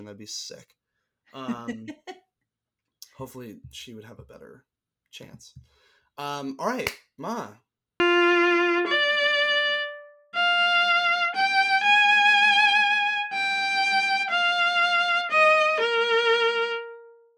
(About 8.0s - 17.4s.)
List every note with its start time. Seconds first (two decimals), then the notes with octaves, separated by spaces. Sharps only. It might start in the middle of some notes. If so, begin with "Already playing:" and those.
Already playing: F4
8.87 D5
10.35 F5
11.35 G5
11.84 G#5
13.33 G5
14.31 F5
15.30 D#5
15.80 A#4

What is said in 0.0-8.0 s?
That'd be sick. Um, hopefully, she would have a better chance. Um, all right, Ma.